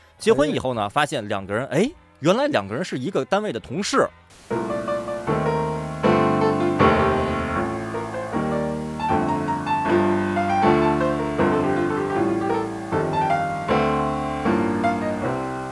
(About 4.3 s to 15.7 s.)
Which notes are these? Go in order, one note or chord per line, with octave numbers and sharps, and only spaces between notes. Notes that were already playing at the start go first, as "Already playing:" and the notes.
C2 A#2 F3 A3 A#4
D5
D5
D5
D#2 D#3 A3 C4 A4
A#4
G2 D3 F3 A3 C4
A4
F4
F1 D#2 D#3 A3 C4 G4
G4
A1 A2 F3 A3
A#4
C5
D#2 D#3 G3 A#3 A#4
D5
A5
G1 F2 D3 A3 G5
A#5
A#5
A5
G1 G2 F3
F5
G5
D2 D3 F3 A3 A5
A5
C5
A#4
G1 F2 D3 F3 C4 A#4
A4
G4
F4
A4
G4
G4
A1 A2 G3 F4
F4
G4
A#4
A4
G1 F2 D#3 G3 A4
A5
G5
F5
D2 D3 A3 C4
A1 G2 F3 A#3
F5
D#5
C2 C3 G3 C4